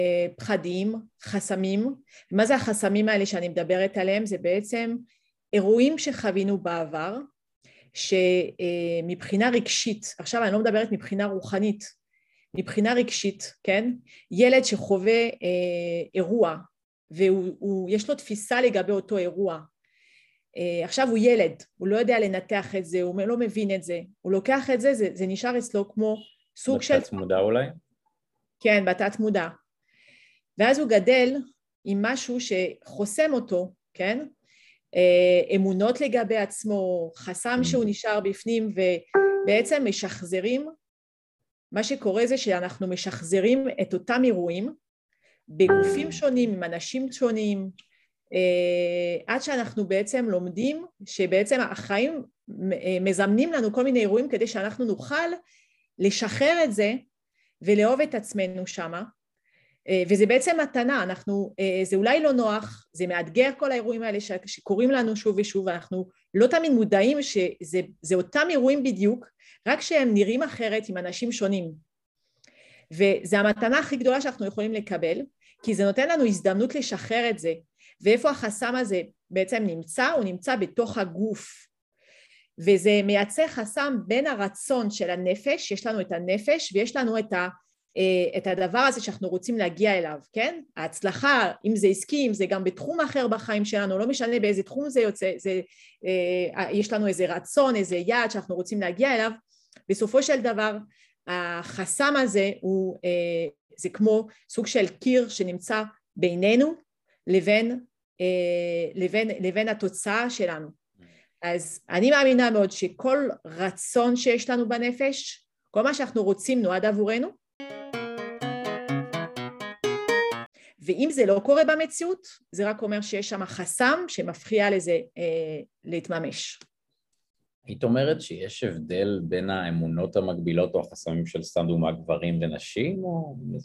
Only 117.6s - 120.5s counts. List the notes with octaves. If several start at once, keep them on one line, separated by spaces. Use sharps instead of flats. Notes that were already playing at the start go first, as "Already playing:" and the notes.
Already playing: C#4
G#3
B2 A#3
G#3
C#3 B3
E3 G#3
C#3
E3 G#3
B2
G#3
B2 G#4
G#3 A#4
A#2